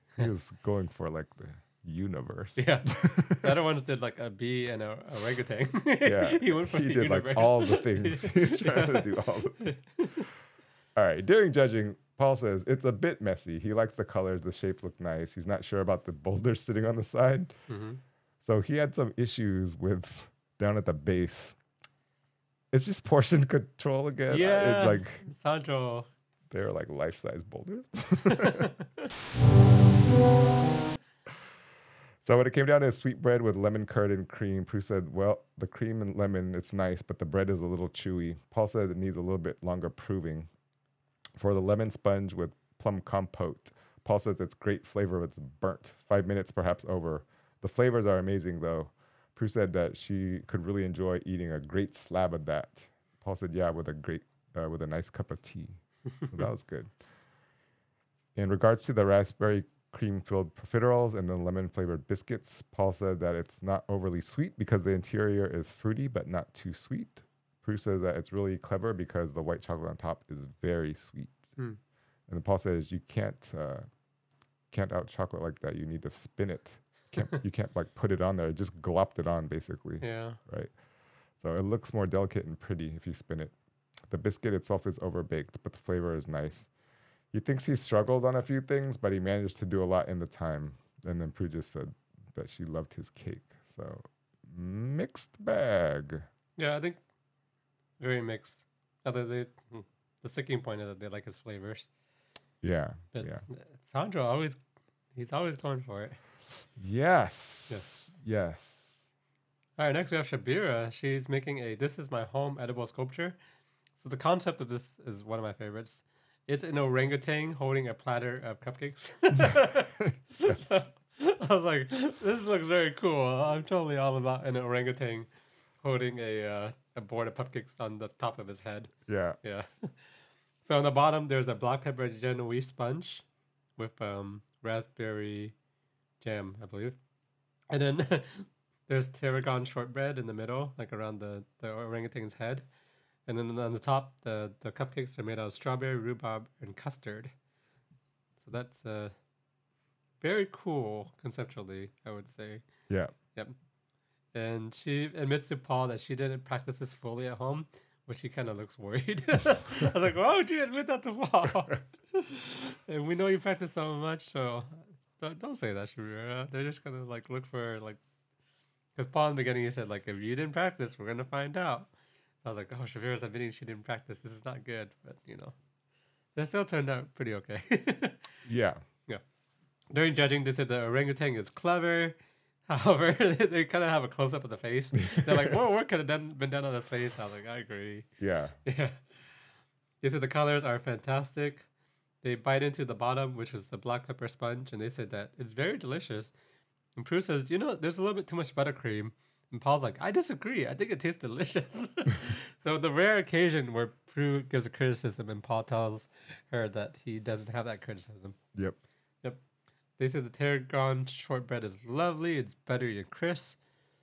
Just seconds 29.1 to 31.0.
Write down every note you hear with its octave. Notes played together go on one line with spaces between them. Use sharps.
B1 G2 A#2 D3 G3
C3 B3
D#3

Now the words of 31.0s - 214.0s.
so when it came down to sweet bread with lemon curd and cream, Prue said, "Well, the cream and lemon, it's nice, but the bread is a little chewy." Paul said it needs a little bit longer proving. For the lemon sponge with plum compote, Paul says it's great flavor. But it's burnt, five minutes perhaps over. The flavors are amazing though. Prue said that she could really enjoy eating a great slab of that. Paul said, "Yeah, with a great, uh, with a nice cup of tea." So that was good. In regards to the raspberry cream filled profiteroles and the lemon flavored biscuits, Paul said that it's not overly sweet because the interior is fruity but not too sweet. Prue says that it's really clever because the white chocolate on top is very sweet. Hmm. And then Paul says you can't uh, can't out chocolate like that. You need to spin it. Can't, you can't like put it on there. Just glopped it on basically Yeah. right? So it looks more delicate and pretty if you spin it. The biscuit itself is overbaked, but the flavor is nice. He thinks he struggled on a few things, but he managed to do a lot in the time. And then Prue just said that she loved his cake. So mixed bag. Yeah, I think very mixed. Other they, hmm, the sticking point is that they like his flavors. Yeah. But yeah. Sandro always, he's always going for it. Yes. Yes. Yes. All right, next we have Syabira. She's making a "This is my home" edible sculpture. So the concept of this is one of my favorites. It's an orangutan holding a platter of cupcakes. So, I was like, "This looks very cool." I'm totally all about an orangutan holding a uh, a board of cupcakes on the top of his head. Yeah. Yeah. so on the bottom, there's a black pepper Genoese sponge with um, raspberry jam, I believe. And then there's tarragon shortbread in the middle, like around the, the orangutan's head. And then on the top, the, the cupcakes are made out of strawberry, rhubarb, and custard. So that's uh, very cool conceptually, I would say. Yeah. Yep. And she admits to Paul that she didn't practice this fully at home, which she kind of looks worried. I was like, why would you admit that to Paul? and we know you practice so much, so don't, don't say that, Syabira. They're just gonna like look for like, because Paul in the beginning he said like, if you didn't practice, we're gonna find out. So I was like, oh, Syabira's admitting she didn't practice. This is not good, but you know, that still turned out pretty okay. Yeah. Yeah. During judging, they said the orangutan is clever. However, they kind of have a close up of the face. They're like, "More work could have done, been done on this face." I was like, "I agree." Yeah. Yeah. They said the colors are fantastic. They bite into the bottom, which was the black pepper sponge, and they said that it's very delicious. And Prue says, "You know, there's a little bit too much buttercream." And Paul's like, "I disagree. I think it tastes delicious." so the rare occasion where Prue gives a criticism and Paul tells her that he doesn't have that criticism. Yep. Yep. They say the tarragon shortbread is lovely. It's buttery and crisp.